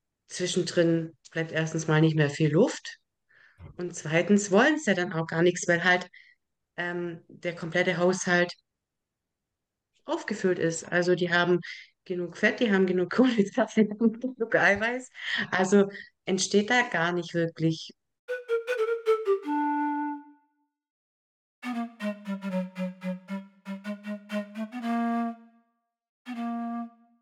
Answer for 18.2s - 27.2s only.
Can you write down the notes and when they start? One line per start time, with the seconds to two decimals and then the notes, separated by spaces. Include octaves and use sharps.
18.28 B4
18.48 A#4
18.67 B4
18.78 A4
18.86 A#4
19.06 A4
19.25 G4
19.44 D4
21.63 B3
21.74 A#3
22.00 G#3
22.25 G3
22.42 G3
22.51 F#3
22.76 F#3
23.02 F#3
23.28 G3
23.66 G3
23.84 G#3
24.04 G#3
24.30 G#3
24.55 A3
24.72 B3
24.81 A#3
26.26 B3
26.35 A#3